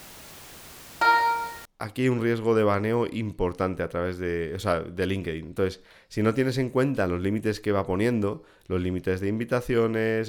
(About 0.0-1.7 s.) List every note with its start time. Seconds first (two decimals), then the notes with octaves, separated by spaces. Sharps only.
1.01 A#4